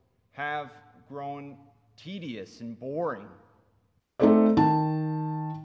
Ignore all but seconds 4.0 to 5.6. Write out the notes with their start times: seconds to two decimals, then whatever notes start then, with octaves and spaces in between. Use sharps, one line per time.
4.20 A3 C4 D#4 A4 C5 D5
4.57 D#3 A5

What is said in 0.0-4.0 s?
have grown tedious and boring.